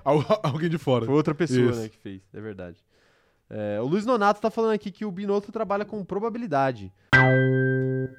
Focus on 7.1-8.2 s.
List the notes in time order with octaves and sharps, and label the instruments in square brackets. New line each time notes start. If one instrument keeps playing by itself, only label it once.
[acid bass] C3 [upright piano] G6 B6